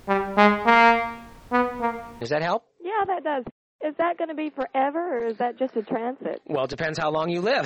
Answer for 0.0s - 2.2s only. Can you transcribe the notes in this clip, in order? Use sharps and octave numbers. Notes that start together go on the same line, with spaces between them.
G3
G#3
A#3
B3
A#3